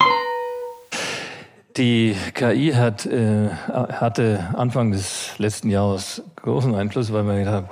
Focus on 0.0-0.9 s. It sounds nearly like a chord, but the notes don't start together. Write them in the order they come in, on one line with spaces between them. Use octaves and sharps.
C6 B4 A#5